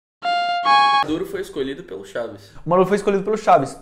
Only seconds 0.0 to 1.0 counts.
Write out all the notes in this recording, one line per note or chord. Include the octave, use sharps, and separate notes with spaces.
F5
G#5 C#6